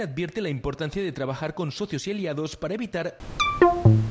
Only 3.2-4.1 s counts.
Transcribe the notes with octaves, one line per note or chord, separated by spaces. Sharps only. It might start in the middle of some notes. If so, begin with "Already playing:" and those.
D6
F4
A2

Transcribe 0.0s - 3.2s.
advierte la importancia de trabajar con socios y aliados para evitar